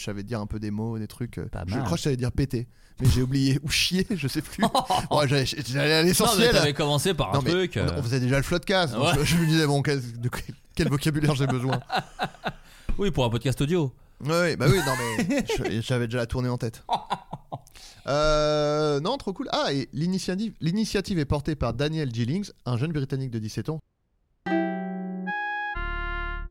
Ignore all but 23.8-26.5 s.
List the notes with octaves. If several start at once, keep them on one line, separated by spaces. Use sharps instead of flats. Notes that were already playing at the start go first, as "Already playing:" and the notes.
F#3 E4 G4
G#5
D1 F4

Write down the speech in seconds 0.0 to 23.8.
savais dire un peu des mots, des trucs. euh, Pas je mal. crois que je savais dire péter, mais j'ai oublié ou chier, je sais plus. ouais, j'allais j'allais à Non, mais l'essentiel. commencé par un Non, truc. on, euh, on faisait déjà le floodcast, donc Ouais. je, je me disais bon quel, de quel- quel vocabulaire j'ai besoin. Oui, pour un podcast audio. Ouais, bah oui, non mais j'avais déjà la tournée en tête. Euh, non, trop cool. Ah, et l'initiative, l'initiative est portée par Daniel Gillings, un jeune Britannique de 17 ans,